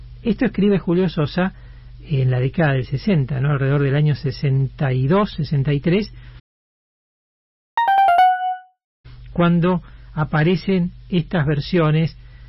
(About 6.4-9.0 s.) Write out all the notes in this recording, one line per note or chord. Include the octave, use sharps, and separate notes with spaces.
A#5
G5
G5
F5
F#5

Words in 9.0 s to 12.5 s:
cuando aparecen estas versiones